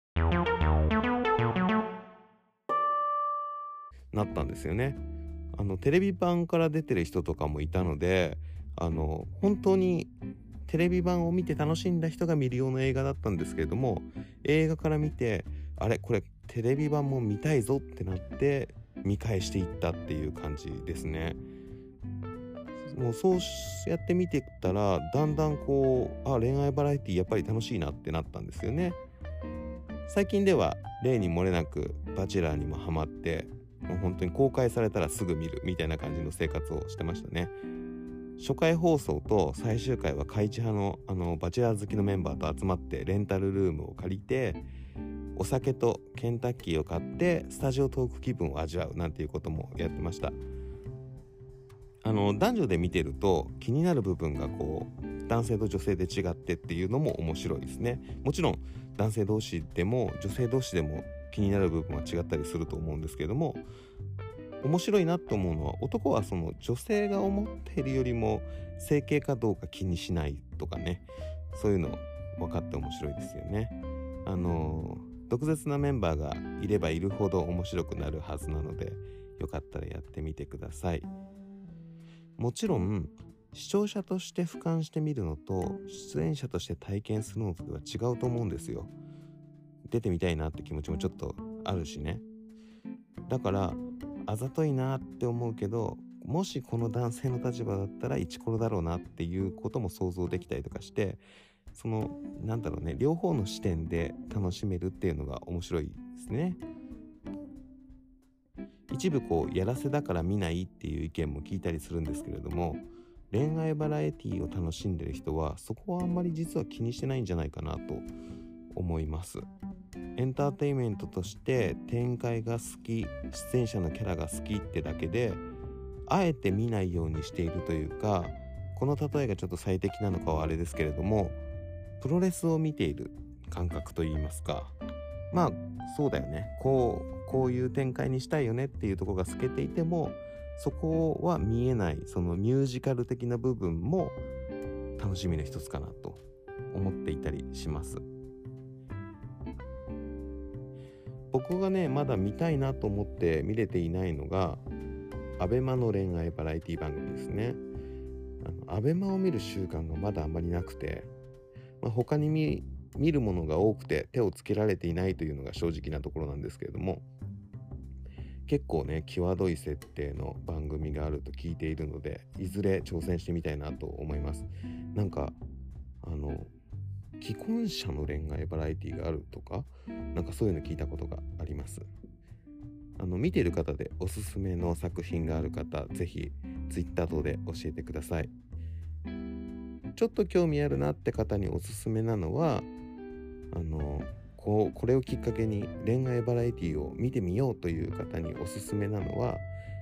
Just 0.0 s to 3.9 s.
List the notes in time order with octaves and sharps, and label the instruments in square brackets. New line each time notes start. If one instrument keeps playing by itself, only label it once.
[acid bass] E2
F3
A#4
D#2
A3
B3
A4
A#2
F#3
A3
[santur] D5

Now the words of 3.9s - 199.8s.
なったんですよね。あのテレビ版から出てる人とかもいたのであの本当にテレビ版を見て楽しんだ人が見るような映画だったんですけれども映画から見てあれ？これテレビ版も見たいぞってなって見返していったっていう感じですね。もうそうやって見てたらだんだんこうあ恋愛バラエティやっぱり楽しいなってなったんですよね。最近では例に漏れなく「バチェラー」にもハマってもう本当に公開されたらすぐ見るみたいな感じの生活をしてましたね。初回放送と最終回は開智派のあのバチェラー好きのメンバーと集まってレンタルルームを借りてお酒とケンタッキーを買ってスタジオトーク気分を味わうなんていうこともやってました。あの男女で見てると気になる部分がこう男性と女性で違ってっていうのも面白いですね。もちろん男性同士でも女性同士でも気になる部分は違ったりすると思うんですけれども面白いなと思うのは男はその女性が思っているよりも整形かどうか気にしないとかね。そういうの分かって面白いですよね。あの毒舌なメンバーがいればいるほど面白くなるはずなのでよかったらやってみてください。もちろん視聴者として俯瞰してみるのと出演者として体験するのとでは違うと思うんですよ。出てみたいなって気持ちもちょっとあるしね。だからあざといなって思うけどもしこの男性の立場だったらイチコロだろうなっていうことも想像できたりとかしてそのなんだろうね両方の視点で楽しめるっていうのが面白いですね。一部こうやらせだから見ないっていう意見も聞いたりするんですけれども恋愛バラエティを楽しんでる人はそこはあんまり実は気にしてないんじゃないかなと思いますエンターテインメントとして展開が好き出演者のキャラが好きってだけであえて見ないようにしているというかこの例えがちょっと最適なのかはあれですけれどもプロレスを見ている感覚といいますか。まあそうだよね。こうこういう展開にしたいよねっていうとこが透けていてもそこは見えないそのミュージカル的な部分も楽しみの一つかなと思っていたりします。僕がねまだ見たいなと思って見れていないのがアベマの恋愛バラエティ番組ですね。あのアベマを見る習慣がまだあまりなくて、まあ、他に見見るものが多くて手をつけられていないというのが正直なところなんですけれども結構ね際どい設定の番組があると聞いているのでいずれ挑戦してみたいなと思います。なんかあの既婚者の恋愛バラエティがあるとかなんかそういうの聞いたことがあります。あの見てる方でおすすめの作品がある方是非 Twitter 等で教えてください。ちょっと興味あるなって方におすすめなのはあのこうこれをきっかけに恋愛バラエティを見てみようという方におすすめなのは